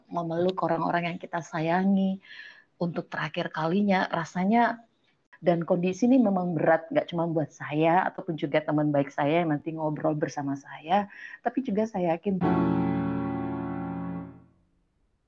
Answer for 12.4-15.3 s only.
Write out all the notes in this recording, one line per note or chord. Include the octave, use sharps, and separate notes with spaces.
F2 B2 F#3 A3 C#4 E4